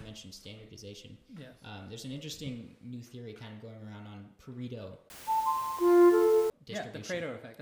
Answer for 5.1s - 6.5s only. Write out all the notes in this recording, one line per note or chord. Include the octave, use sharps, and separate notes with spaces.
A5
C6
F4
A4